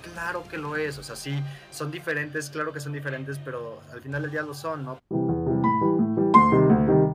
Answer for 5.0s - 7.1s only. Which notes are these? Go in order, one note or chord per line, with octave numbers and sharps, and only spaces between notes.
C3 E3 G3
E2
C3 E3 G3
A2 B5
E3 G3
A2
E3 G3
D2 C6
C3 D#3 G3
D2
C3 D#3 G3